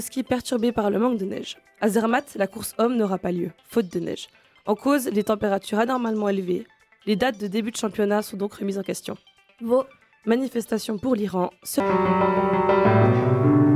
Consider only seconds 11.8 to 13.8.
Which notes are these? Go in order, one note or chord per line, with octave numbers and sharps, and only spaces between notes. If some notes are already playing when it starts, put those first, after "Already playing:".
Already playing: G3
F#3
F#3
G3
G3
F#3
G3
A2
B2
C3
D3